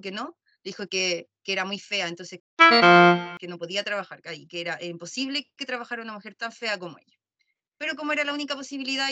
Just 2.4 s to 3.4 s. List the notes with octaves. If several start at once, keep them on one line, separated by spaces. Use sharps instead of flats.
E4
A#3
F3